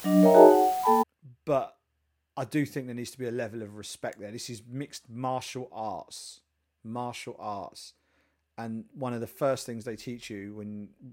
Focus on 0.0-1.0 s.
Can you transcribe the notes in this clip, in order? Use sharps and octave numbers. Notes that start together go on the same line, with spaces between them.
F#3 D4 D#5
A#4 C#5 D#5 E5 G5 A#5
D#4 F#4 G#4 C#5 G#5 A5
F#5
A#3 A4 G5 A5 B5